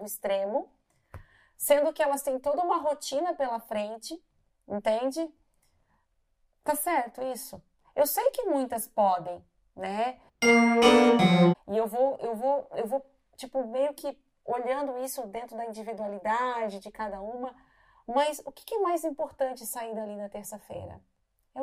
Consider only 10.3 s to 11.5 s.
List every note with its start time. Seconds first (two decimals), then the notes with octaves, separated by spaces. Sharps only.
10.42 A#3 F5
10.82 B3 D4 A4
11.19 F3 F#3